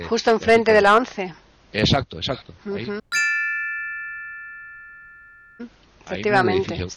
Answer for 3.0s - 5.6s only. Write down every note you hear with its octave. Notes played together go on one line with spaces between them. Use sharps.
F6 A6 D7 E7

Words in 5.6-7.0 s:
Efectivamente.